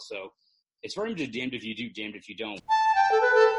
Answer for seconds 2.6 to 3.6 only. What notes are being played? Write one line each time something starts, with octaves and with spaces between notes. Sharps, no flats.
A5
G5
A4
B4
A4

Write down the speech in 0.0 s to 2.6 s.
So it's very much damned if you do, damned if you don't.